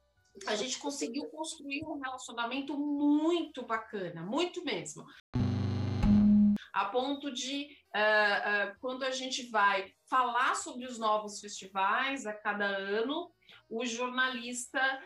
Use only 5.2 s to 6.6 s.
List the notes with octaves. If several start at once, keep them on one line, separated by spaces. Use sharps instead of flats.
G2 B2
G#3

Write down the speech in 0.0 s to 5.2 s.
a gente conseguiu construir um relacionamento muito bacana, muito mesmo,